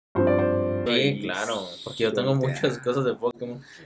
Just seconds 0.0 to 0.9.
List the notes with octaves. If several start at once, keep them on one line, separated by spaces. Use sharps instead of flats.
G2 F3 C4 C5
D5
C5